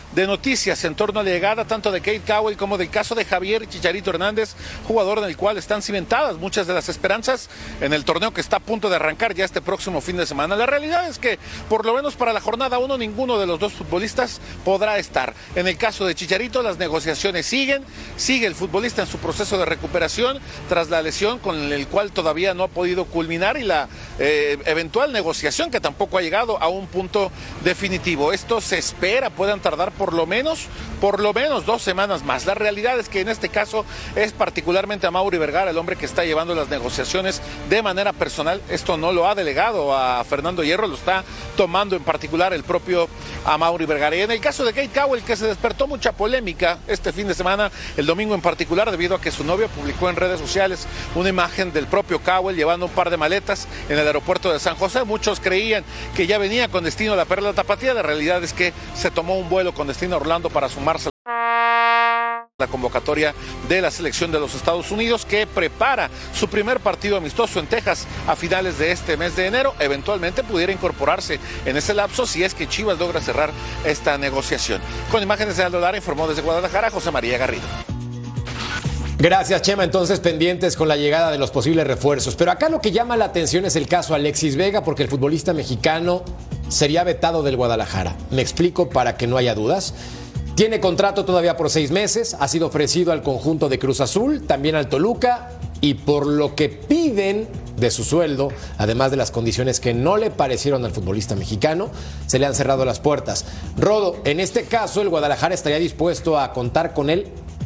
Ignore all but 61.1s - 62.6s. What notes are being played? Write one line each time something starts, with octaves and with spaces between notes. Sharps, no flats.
A#3